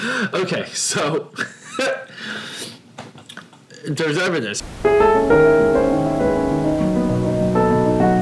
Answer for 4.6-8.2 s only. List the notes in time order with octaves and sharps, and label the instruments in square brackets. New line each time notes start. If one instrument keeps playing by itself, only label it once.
[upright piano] E4 [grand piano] G#4
[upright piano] G#3 [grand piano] A4
[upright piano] C#4
[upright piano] D#3 [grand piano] A#4
[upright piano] E4
G#3
[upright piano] C#4 [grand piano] C5
[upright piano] D#3
E4
[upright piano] G#3 [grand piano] B4
[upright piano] C#4
D#3
D#4
F#3
B3
B2
D#4
F#3
[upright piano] B3 [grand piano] A4
[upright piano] B2
D#4
[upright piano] F#3 [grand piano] F#4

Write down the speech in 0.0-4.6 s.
Okay, so there's evidence.